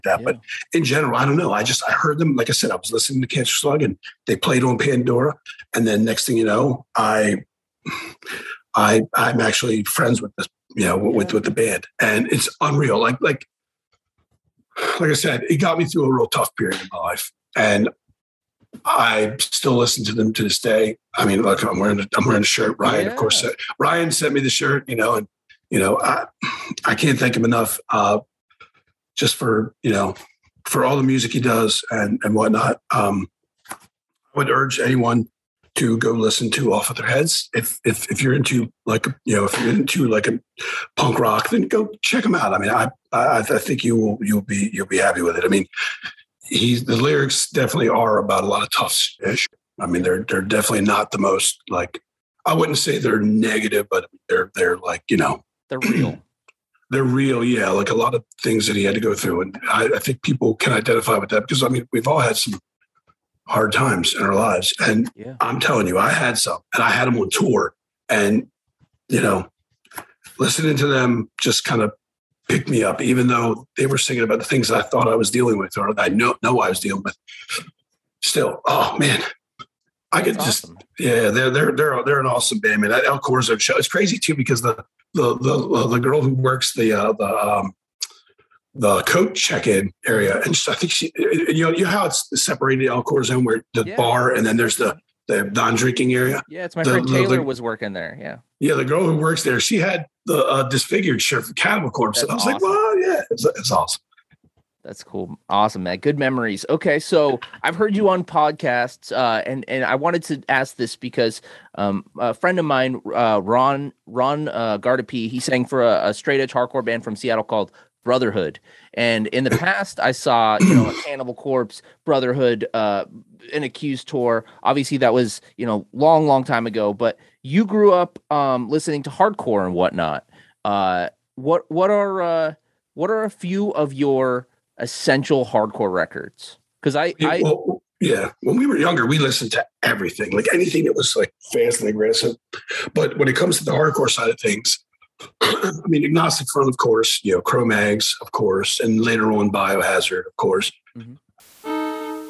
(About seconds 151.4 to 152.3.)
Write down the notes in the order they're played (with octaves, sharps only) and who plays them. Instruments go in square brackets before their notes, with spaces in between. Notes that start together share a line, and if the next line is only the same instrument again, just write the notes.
[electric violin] D#4 A4